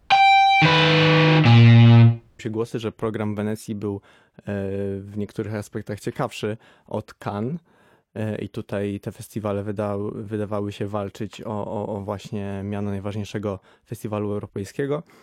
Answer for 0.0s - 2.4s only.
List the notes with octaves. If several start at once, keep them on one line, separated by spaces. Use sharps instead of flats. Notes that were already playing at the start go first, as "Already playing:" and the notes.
G5
D#3 B4
A#2